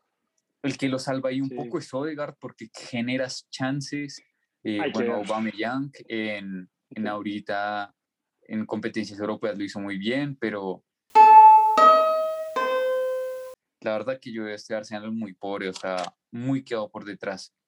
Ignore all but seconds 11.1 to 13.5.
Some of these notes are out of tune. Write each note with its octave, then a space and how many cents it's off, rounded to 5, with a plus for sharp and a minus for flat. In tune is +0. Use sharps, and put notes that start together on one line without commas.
A4 -20
D#5 +35
C5 -25